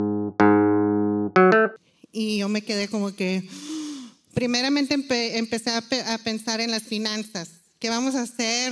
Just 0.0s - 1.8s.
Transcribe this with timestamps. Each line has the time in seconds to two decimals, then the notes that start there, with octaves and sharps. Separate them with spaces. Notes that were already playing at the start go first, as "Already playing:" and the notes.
Already playing: G#2
0.40 G#2
1.36 F#3
1.52 A3